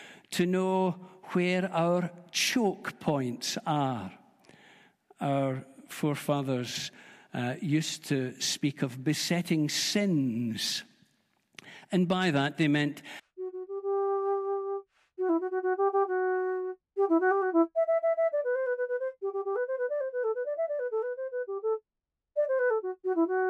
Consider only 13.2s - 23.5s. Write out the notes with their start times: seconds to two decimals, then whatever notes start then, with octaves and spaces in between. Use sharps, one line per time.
13.38 F#4
13.53 F#4
13.68 G4
13.82 G4
15.18 F#4
15.29 E4
15.41 F#4
15.51 F#4
15.63 F#4
15.78 G4
15.93 G4
16.08 F#4
16.97 G4
17.09 E4
17.20 F#4
17.31 G4
17.42 F#4
17.53 E4
17.76 E5
17.87 E5
18.02 E5
18.17 E5
18.33 D5
18.44 B4
18.55 C5
18.66 B4
18.77 B4
18.88 B4
19.00 C5
19.22 G4
19.33 G4
19.45 G4
19.56 B4
19.68 C5
19.78 B4
19.90 D5
20.01 C5
20.12 B4
20.24 A4
20.35 B4
20.46 D5
20.57 E5
20.69 D5
20.79 B4
20.91 A4
21.02 B4
21.17 C5
21.32 B4
21.47 G4
21.62 A4
22.36 D5
22.48 C5
22.59 B4
22.70 A4
22.83 F#4
23.04 F#4
23.16 E4
23.28 F#4